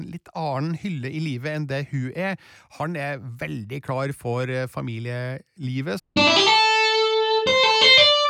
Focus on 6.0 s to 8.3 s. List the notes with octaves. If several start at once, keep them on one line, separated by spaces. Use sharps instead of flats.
D4
E4
G4
A4
C5
A4
C5
D5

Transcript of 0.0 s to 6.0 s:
litt annen hylle i livet enn det hun er. Han er veldig klar for eh, familielivet,